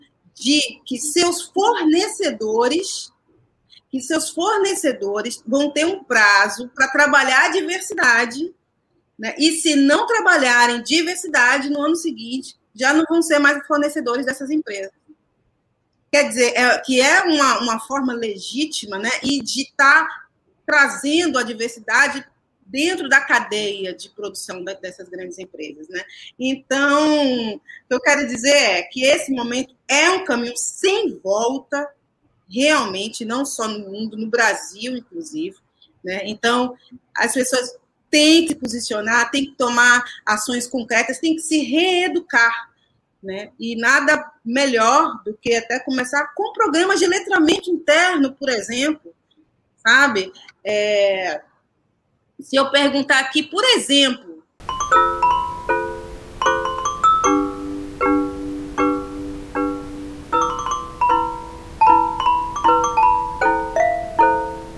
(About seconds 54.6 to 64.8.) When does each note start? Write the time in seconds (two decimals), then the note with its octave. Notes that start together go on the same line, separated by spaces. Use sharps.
54.69 C6
54.80 D6
54.92 F4 A4 C5 E6
55.22 B5
55.31 C6
55.69 F4 A4 C5
56.42 C6
56.46 F4 A4 C5 D6
56.65 C6
56.78 C6
56.85 D6
57.04 E6
57.24 D4 G4 B4 D6
58.01 D4 G4 B4
58.78 D4 G4 B4 D6
59.55 D4 G4 B4
60.32 E4 B4 E6
60.41 D6
60.50 C6
60.59 D6
60.66 C6
60.71 D6
61.01 B5
61.09 E4 B4 C6
61.81 A5
61.87 E4 B4 B5
62.20 C6
62.26 B5
62.56 D6
62.64 E4 B4 C6
62.84 D6
62.97 A5
63.03 B5
63.41 E4 A4 C5 G5
63.76 E5
63.80 F5
64.19 E4 A4 C5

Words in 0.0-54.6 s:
de que seus fornecedores, que seus fornecedores vão ter um prazo para trabalhar a diversidade, né? E se não trabalharem diversidade no ano seguinte, já não vão ser mais fornecedores dessas empresas. Quer dizer, é, que é uma, uma forma legítima, né? E de estar tá trazendo a diversidade dentro da cadeia de produção dessas grandes empresas, né? Então, o que eu quero dizer é que esse momento é um caminho sem volta, realmente, não só no mundo, no Brasil, inclusive, né? Então, as pessoas têm que se posicionar, têm que tomar ações concretas, têm que se reeducar, né? E nada melhor do que até começar com programas de letramento interno, por exemplo, sabe? É, se eu perguntar aqui, por exemplo,